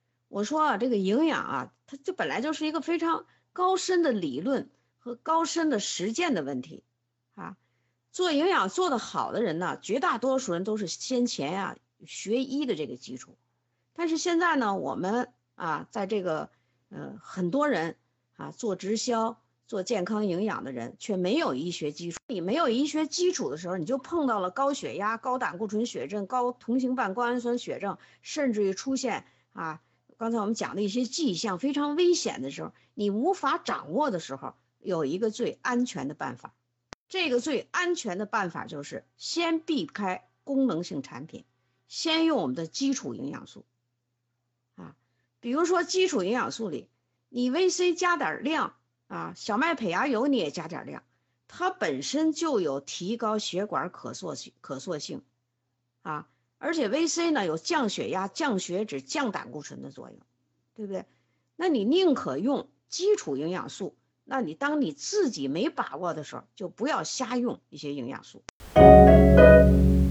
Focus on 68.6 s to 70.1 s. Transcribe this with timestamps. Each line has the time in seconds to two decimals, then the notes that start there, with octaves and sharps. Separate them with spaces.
68.76 C#2 C#3 F#3 C#4 D#5 F#5
69.07 C#5 E5
69.37 B4 D#5